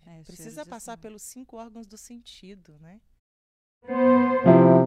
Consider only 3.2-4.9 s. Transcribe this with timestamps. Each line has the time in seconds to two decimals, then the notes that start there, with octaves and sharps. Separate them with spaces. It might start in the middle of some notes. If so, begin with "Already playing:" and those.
3.87 B3 C5
4.46 C3 F3 E4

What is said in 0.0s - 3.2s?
É, Precisa passar pelos cinco órgãos do sentido, né?